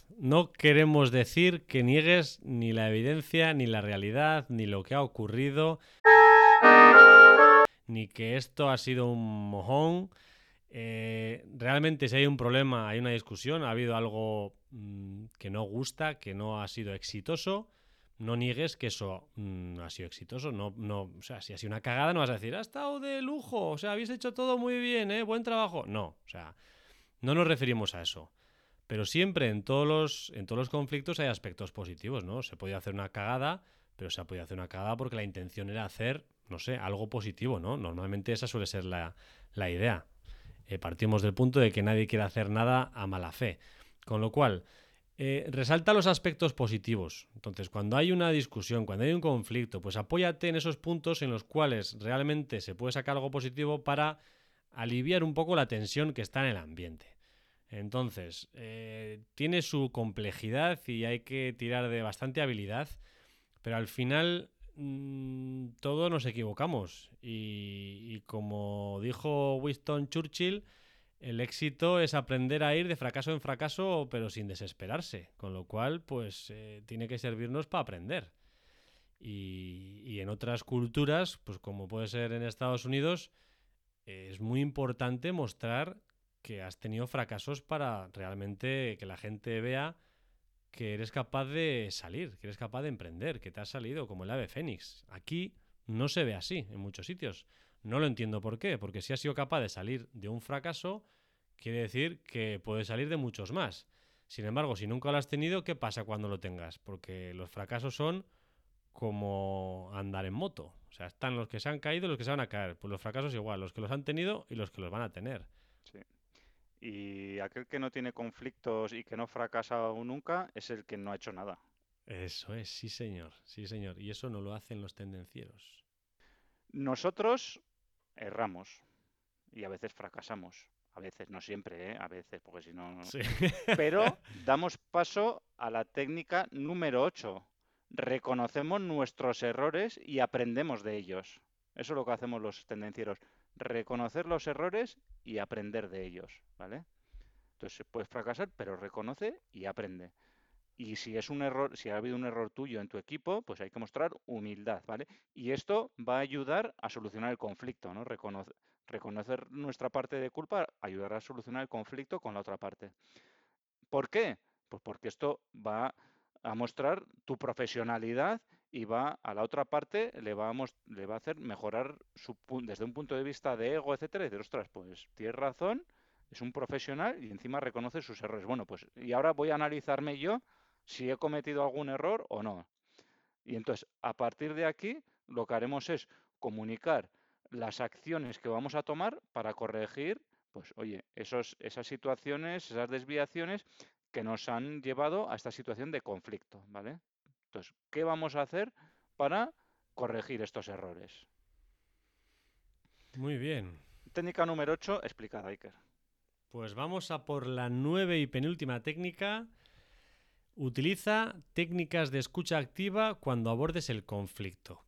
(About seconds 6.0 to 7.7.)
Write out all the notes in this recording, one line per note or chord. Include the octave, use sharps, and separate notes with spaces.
A4 G#5 A#5
G#3 A#3 B3 D4 D#4
G#3 C4 A#4 F6
D4 A4 C#5